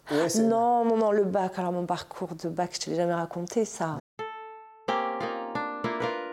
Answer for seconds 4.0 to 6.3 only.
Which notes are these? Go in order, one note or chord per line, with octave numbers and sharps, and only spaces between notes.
A4
A#3 C4 C#4 G4
A#3 D#4 F4
D4
A#3 E4 F4
F4 A#4 B4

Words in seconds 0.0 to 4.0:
Non, non, non, le bac. Alors, mon parcours de bac, je ne te l'ai jamais raconté, ça.